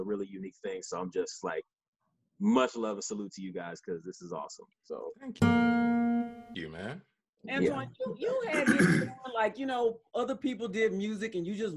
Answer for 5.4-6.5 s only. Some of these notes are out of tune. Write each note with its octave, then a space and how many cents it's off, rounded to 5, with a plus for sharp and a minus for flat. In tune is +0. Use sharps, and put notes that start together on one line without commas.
A#3 +20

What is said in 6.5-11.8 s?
you, man. Antoine, you, you had this going, like you know other people did music and you just